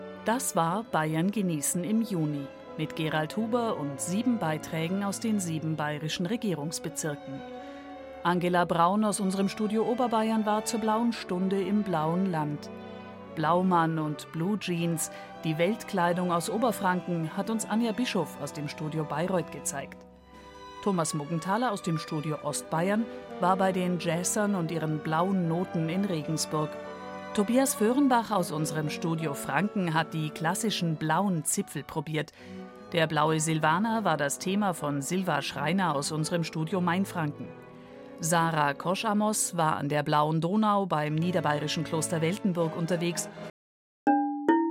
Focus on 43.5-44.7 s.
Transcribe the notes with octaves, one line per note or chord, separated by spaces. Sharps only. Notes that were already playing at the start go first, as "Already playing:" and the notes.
D4
E4